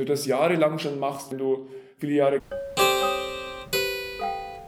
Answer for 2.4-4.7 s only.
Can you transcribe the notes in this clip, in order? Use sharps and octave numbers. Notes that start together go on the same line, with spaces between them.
C#5
C4 G4 A4 C5 D5 D6
C#5 G5 D#6
G4 B4 C5
A4 F5 G5